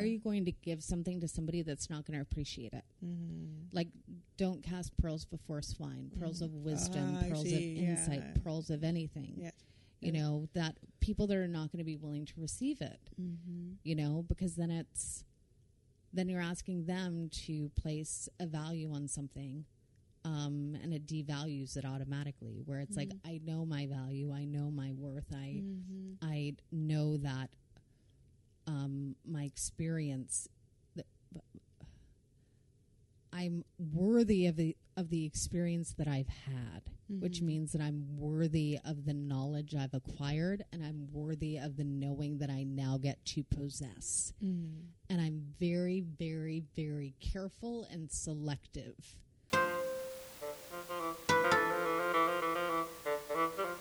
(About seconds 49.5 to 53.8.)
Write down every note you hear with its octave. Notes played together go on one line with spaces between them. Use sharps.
F3 C5
D3
F3
F3
E3
E3 B4
F3
A4
E3
F3
E3
F3
E3
F3
E3
F3
E3
D3
D3
E3
G3
F3